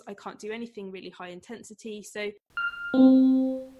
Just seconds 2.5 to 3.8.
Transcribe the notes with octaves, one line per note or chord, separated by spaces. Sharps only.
F6
C4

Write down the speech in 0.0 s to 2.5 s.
I can't do anything really high intensity. So